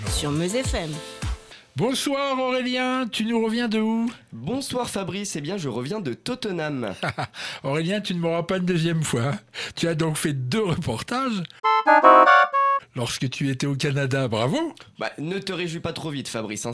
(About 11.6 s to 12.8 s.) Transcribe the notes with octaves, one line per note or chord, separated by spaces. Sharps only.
A4 C6
D4 D#4 G#5
C4 D#4 E4 F#4
C#5 D5 F5 F#5
C#5